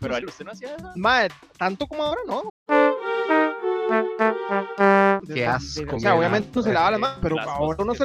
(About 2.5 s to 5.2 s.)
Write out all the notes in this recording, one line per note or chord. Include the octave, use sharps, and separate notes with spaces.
D4 A4 C5
G4 A#4
D#4
F#4 A4
A3
A3 G4 A#4
G3
G3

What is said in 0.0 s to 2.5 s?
Pero usted no hacía eso. Mae, tanto como ahora, ¿no?